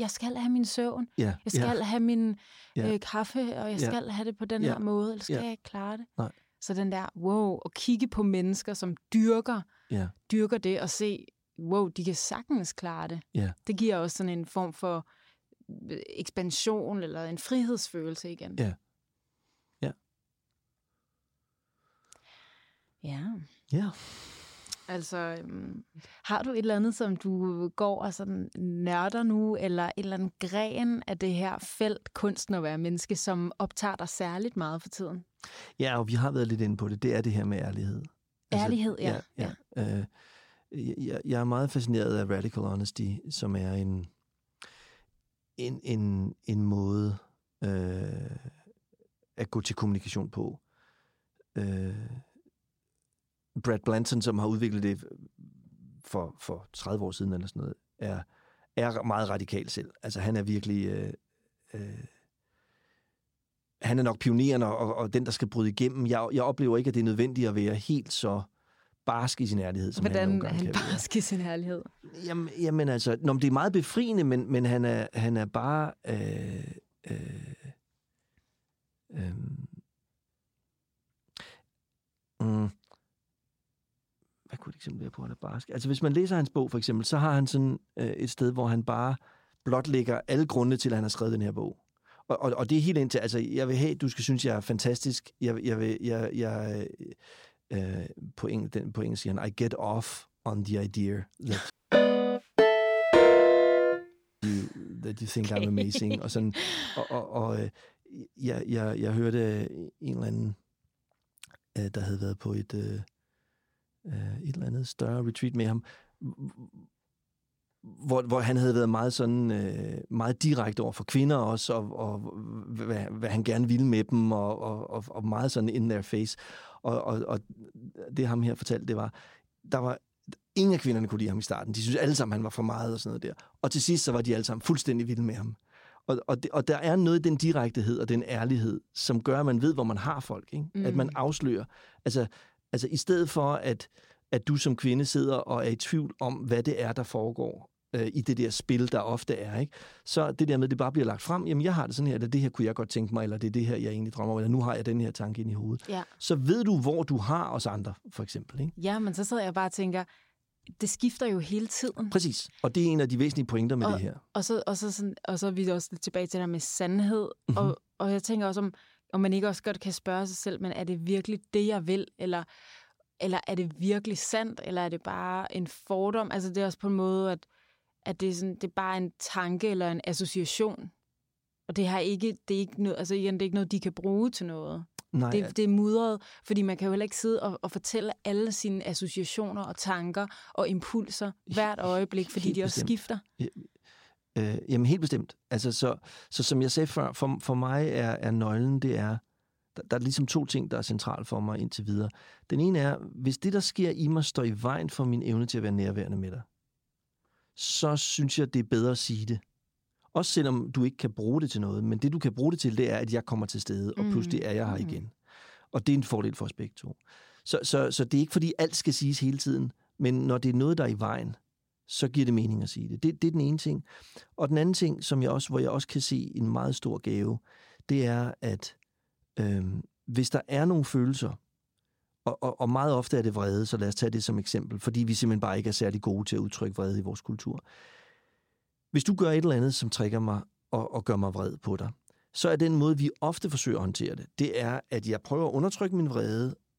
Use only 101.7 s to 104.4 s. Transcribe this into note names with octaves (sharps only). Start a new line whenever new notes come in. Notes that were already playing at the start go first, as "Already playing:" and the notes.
G#3 B3 D5
A4 E5
F4 A#4 B4 D#5